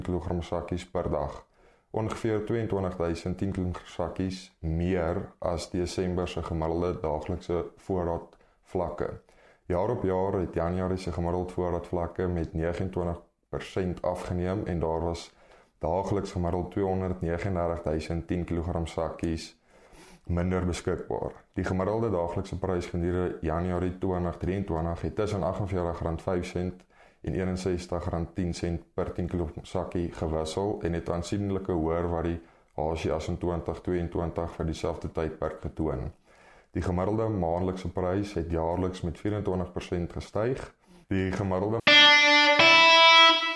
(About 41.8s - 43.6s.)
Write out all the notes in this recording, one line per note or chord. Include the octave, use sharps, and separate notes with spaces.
D4
E4